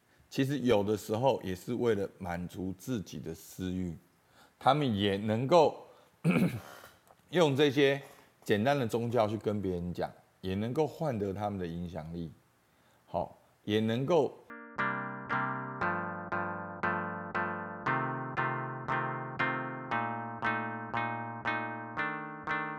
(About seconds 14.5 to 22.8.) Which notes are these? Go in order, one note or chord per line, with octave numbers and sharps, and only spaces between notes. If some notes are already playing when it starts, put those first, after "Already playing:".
Already playing: A#3 D4
C3 G3 A#3 D4
C3 G3 A#3 D4
G2 F3 A3
G2 F3 A3
G2 F3 A3
G2 F3 A3
C3 D#3 A3 C4 F4
C3 D#3 A3 C4 F4
C3 D#3 A3 C4 F4
C3 D#3 A3 C4 F4
A#2 A3 D#4
A#2 A3 D#4
A#2 A3 D#4
A#2 A3 D#4
D#3 A3 D4
D#3 A3 D4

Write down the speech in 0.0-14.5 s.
其实有的时候也是为了满足自己的私欲，他们也能够用这些简单的宗教去跟别人讲，也能够换得他们的影响力。好，也能够